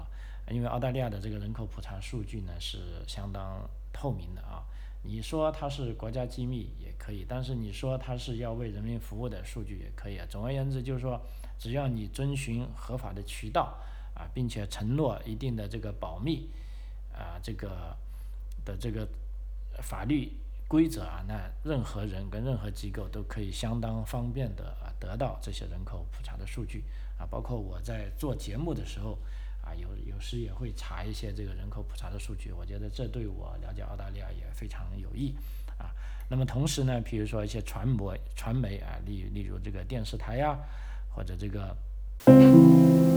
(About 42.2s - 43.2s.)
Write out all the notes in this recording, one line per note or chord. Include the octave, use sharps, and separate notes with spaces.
C#2 C4
E3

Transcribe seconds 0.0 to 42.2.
因为澳大利亚的这个人口普查数据呢，是相当透明的啊。你说它是国家机密也可以，但是你说它是要为人民服务的数据也可以啊。总而言之，就是说，只要你遵循合法的渠道啊，并且承诺一定的这个保密啊，这个的这个法律规则啊，那任何人跟任何机构都可以相当方便的得到这些人口普查的数据啊。包括我在做节目的时候。啊，有有时也会查一些这个人口普查的数据，我觉得这对我了解澳大利亚也非常有益啊。那么同时呢，比如说一些传播传媒啊，例例如这个电视台呀，或者这个